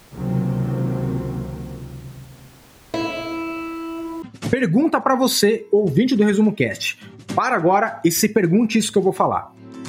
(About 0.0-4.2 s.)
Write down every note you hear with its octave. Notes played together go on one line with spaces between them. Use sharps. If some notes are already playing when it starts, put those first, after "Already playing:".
C#2 C3 D#3 F#3 A#3 C4
E4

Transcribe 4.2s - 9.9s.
Pergunta para você, ouvinte do Resumo Cast. Para agora e se pergunte isso que eu vou falar.